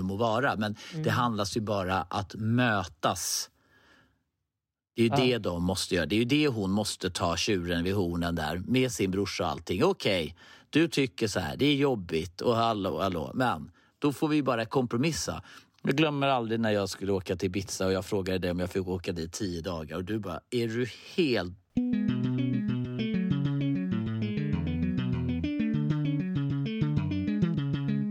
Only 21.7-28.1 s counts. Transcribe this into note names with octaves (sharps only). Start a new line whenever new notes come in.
B3
G#3
B2
B2
C#4
G#3
B2
B2
A3
F#3
C#3
C#3
C#4
F#3
A2
A2
G#3
D3
E2
B3
F#3
B2
E2
B3
D4
A3
D3
D3
C#4
F#3
C#3
C#3
A3
D3
F#2
D4
G#3
E3
C#3
C#3
G#3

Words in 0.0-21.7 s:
må vara. Men det handlas ju bara att mötas. Det är ju det de måste göra. Det är ju det hon måste ta tjuren vid hornen där med sin brorsa och allting. Okej, du tycker så här, det är jobbigt och hallå, hallå, men då får vi bara kompromissa. Jag glömmer aldrig när jag skulle åka till Ibiza och jag frågade dig om jag fick åka dit tio dagar och du bara, är du helt